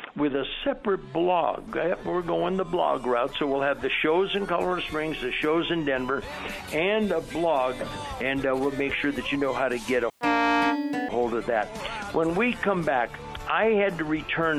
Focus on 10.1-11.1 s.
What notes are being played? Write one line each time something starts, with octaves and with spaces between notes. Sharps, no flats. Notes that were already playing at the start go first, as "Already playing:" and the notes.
A#3 D4
C#4
B3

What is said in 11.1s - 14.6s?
hold of that. When we come back, I had to return